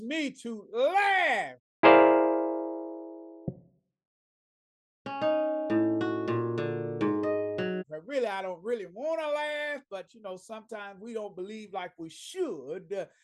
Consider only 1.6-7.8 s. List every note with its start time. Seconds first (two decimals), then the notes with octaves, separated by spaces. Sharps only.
1.83 E4 G#4 A#4 C5 D5 F5
5.06 C#4
5.21 D#4
5.70 A2
6.01 F#4
6.28 A#2
6.58 D3
7.01 G#2
7.23 D#5
7.58 F#3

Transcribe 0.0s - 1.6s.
me to laugh.